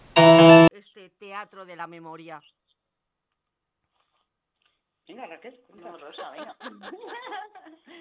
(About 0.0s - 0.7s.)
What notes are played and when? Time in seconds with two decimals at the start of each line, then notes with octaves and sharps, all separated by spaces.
0.16 E3 A#5
0.39 E3
0.49 A5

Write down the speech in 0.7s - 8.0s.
este Teatro de la Memoria? Venga, Raquel, no, Rosa, venga.